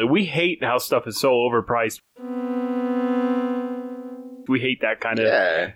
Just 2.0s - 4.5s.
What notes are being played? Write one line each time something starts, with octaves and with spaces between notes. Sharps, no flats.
B3 C4